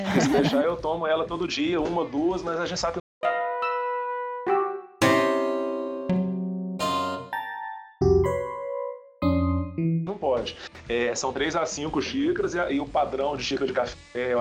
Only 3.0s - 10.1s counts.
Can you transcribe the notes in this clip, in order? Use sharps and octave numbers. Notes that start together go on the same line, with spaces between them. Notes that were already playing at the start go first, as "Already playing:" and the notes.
B4 D#5 F5
E6
F#4 G4 E6
C3 C#4 E4 C5 D#5
F#3
F#2 F4 D#5
G5 A5 A#5 A6
C2 F2 C3 F#4 G4
B4 C#5 B5 C6
F2 C#4 D4 C6 D#6
E3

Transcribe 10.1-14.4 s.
não pode. É, são 3 a 5 xícaras e, e, o padrão de xícara de café, eu